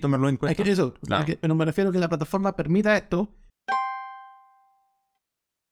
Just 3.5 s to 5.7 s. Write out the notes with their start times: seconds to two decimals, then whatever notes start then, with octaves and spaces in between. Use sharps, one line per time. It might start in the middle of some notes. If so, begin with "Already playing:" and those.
3.68 G5 C6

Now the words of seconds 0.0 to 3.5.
tomarlo en Hay cuenta. que- eso, Claro. hay que- pero me refiero a que la plataforma permita esto.